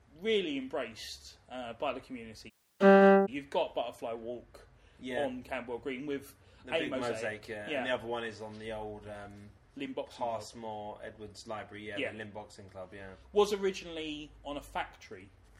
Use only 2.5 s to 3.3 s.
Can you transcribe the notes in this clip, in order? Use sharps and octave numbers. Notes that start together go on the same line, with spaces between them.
G3